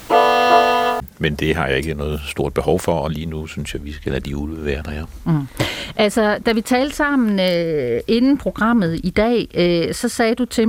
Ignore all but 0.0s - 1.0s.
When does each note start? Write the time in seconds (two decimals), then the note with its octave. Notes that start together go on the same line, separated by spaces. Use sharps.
0.10 B3 E4 A4 D5 F5
0.50 E4 A4 D5 F5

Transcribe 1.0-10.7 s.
men det har jeg ikke noget stort behov for, og lige nu synes jeg, vi skal lade de ulve være der. Mm. Altså, da vi talte sammen øh, inden programmet i dag, øh, så sagde du til